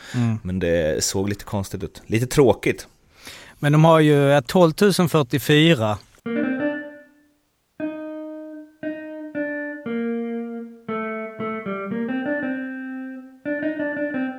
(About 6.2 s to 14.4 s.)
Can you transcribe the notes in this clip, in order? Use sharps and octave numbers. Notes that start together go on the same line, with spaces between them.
A#3
D4
C4
D4
D#4
D#4
D4
A#3
A3
A3
G3
A#3
C4
D4
C4
D4
D#4
D4
D4
C4